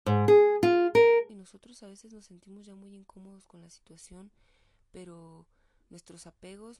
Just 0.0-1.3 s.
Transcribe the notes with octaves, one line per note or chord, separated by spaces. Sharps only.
G#2
G#4
F4
A#4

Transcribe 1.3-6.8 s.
Y nosotros a veces nos sentimos ya muy incómodos con la situación, pero nuestros apegos